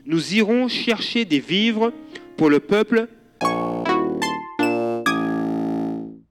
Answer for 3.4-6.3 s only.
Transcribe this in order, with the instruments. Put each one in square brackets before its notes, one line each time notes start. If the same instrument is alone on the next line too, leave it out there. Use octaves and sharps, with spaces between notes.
[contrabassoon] A#1 [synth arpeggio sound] G#5 C#6
[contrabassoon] D#1 [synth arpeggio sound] E4 F#4
[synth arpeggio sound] A5 C6
[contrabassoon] A#2 [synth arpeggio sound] D4 E7
[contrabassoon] A1 [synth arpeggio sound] D6 D#6 G#6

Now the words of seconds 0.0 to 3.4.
Nous irons chercher des vivres pour le peuple